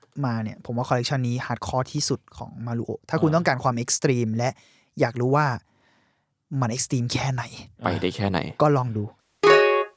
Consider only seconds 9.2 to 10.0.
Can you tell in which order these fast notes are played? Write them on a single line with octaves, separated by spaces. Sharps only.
G#4 F#4 C#5 D#5